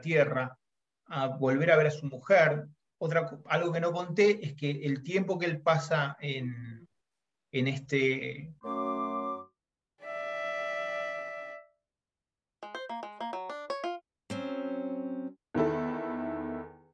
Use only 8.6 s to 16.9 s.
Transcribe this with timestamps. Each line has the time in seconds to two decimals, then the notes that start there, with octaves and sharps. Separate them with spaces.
8.63 F#2 F#3 A3 C#4 C6 D6
10.04 D5 E5
12.63 G#3
12.75 C5
12.89 A#3
13.03 G#3
13.20 A#3
13.33 F#3
13.50 D4
13.70 C#5
13.84 F4
14.30 F#3 C4 C#4
15.54 E2 D#3 E4 A4